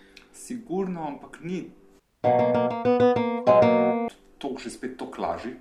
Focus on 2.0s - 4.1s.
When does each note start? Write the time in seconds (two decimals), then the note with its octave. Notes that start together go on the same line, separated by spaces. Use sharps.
2.24 B2 F#3 A#3
2.39 A#3
2.54 A#3
2.70 A#3
2.85 B3
3.00 B3
3.16 A#3
3.47 B2 F#3 G#3
3.62 A#3